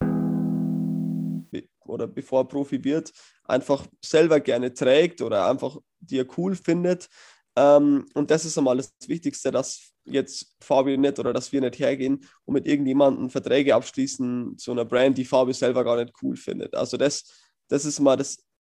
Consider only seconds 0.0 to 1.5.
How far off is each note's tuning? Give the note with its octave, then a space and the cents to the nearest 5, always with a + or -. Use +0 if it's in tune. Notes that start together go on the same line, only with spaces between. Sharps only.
E3 +0 G#3 -30 B3 +45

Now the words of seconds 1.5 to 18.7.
oder bevor er Profi wird, einfach selber gerne trägt oder einfach die er cool findet. Ähm, und das ist einmal das Wichtigste, dass jetzt Fabio nicht oder dass wir nicht hergehen und mit irgendjemandem Verträge abschließen zu einer Brand, die Fabio selber gar nicht cool findet. Also das, das ist mal das,